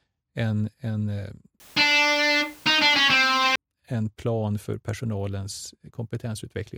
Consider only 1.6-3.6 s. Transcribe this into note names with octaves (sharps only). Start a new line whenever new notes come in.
D4
D#4
D4
C#4
C4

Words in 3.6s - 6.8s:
en plan för personalens kompetensutveckling?